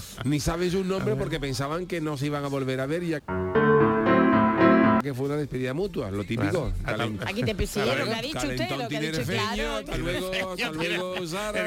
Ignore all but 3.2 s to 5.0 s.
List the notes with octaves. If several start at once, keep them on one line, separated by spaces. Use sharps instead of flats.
F#2
D3 A3
A2
F#3 C4 E4
A2
F#3 C4 E4
A2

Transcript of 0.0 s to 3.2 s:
Ni saben sus nombres porque pensaban que no se iban a volver a ver ya